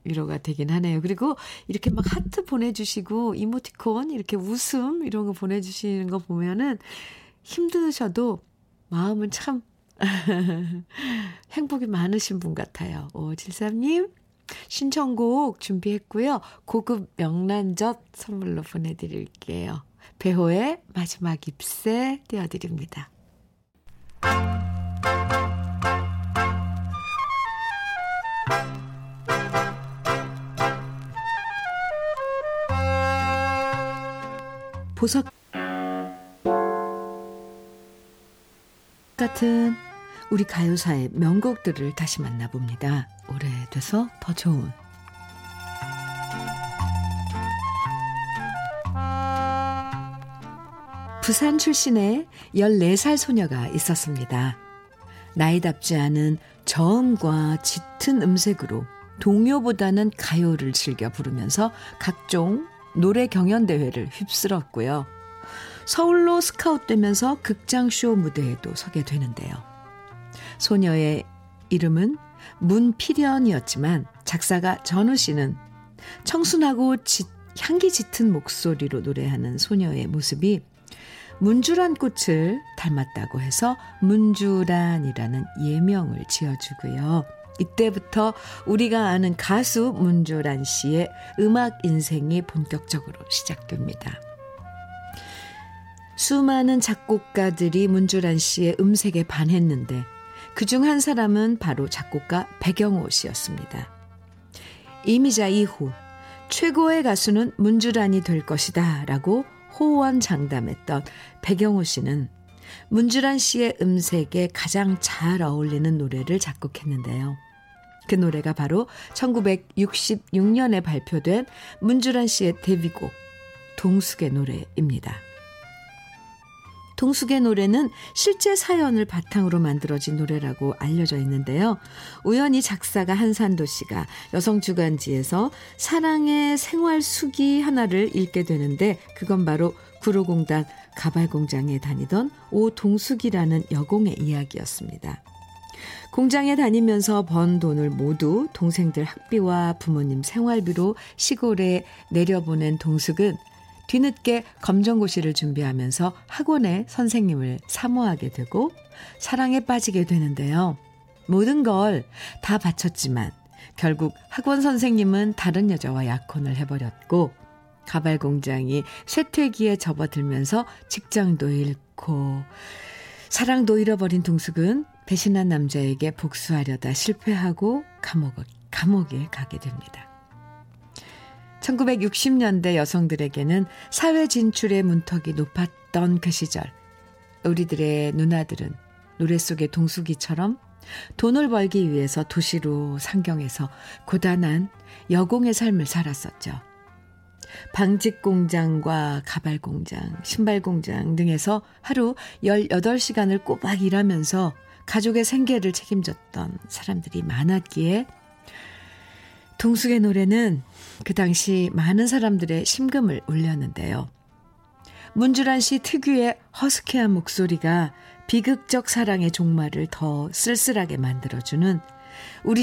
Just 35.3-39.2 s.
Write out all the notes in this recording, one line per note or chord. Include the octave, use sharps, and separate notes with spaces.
F#2
G3 F4 A4 C#5 F#5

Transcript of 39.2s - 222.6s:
같은 우리 가요사의 명곡들을 다시 만나봅니다. 오래돼서 더 좋은 부산 출신의 14살 소녀가 있었습니다. 나이답지 않은 저음과 짙은 음색으로 동요보다는 가요를 즐겨 부르면서 각종 노래 경연 대회를 휩쓸었고요. 서울로 스카웃되면서 극장쇼 무대에도 서게 되는데요. 소녀의 이름은 문필연이었지만 작사가 전우 씨는 청순하고 짙, 향기 짙은 목소리로 노래하는 소녀의 모습이 문주란 꽃을 닮았다고 해서 문주란이라는 예명을 지어주고요. 이때부터 우리가 아는 가수 문주란 씨의 음악 인생이 본격적으로 시작됩니다. 수많은 작곡가들이 문주란 씨의 음색에 반했는데 그중한 사람은 바로 작곡가 백영호 씨였습니다. 이미자 이후 최고의 가수는 문주란이 될 것이다 라고 호언장담했던 백영호 씨는 문주란 씨의 음색에 가장 잘 어울리는 노래를 작곡했는데요. 그 노래가 바로 1966년에 발표된 문주란 씨의 데뷔곡 동숙의 노래입니다. 동숙의 노래는 실제 사연을 바탕으로 만들어진 노래라고 알려져 있는데요. 우연히 작사가 한산도 씨가 여성 주간지에서 사랑의 생활 수기 하나를 읽게 되는데 그건 바로 구로공단 가발공장에 다니던 오동숙이라는 여공의 이야기였습니다. 공장에 다니면서 번 돈을 모두 동생들 학비와 부모님 생활비로 시골에 내려보낸 동숙은 뒤늦게 검정고시를 준비하면서 학원에 선생님을 사모하게 되고 사랑에 빠지게 되는데요. 모든 걸다 바쳤지만 결국 학원 선생님은 다른 여자와 약혼을 해버렸고 가발 공장이 쇠퇴기에 접어들면서 직장도 잃고 사랑도 잃어버린 동숙은 배신한 남자에게 복수하려다 실패하고 감옥, 감옥에 가게 됩니다. 1960년대 여성들에게는 사회 진출의 문턱이 높았던 그 시절, 우리들의 누나들은 노래 속의 동숙이처럼 돈을 벌기 위해서 도시로 상경해서 고단한 여공의 삶을 살았었죠. 방직 공장과 가발 공장, 신발 공장 등에서 하루 18시간을 꼬박 일하면서 가족의 생계를 책임졌던 사람들이 많았기에 동숙의 노래는 그 당시 많은 사람들의 심금을 울렸는데요. 문주란 씨 특유의 허스키한 목소리가 비극적 사랑의 종말을 더 쓸쓸하게 만들어주는 우리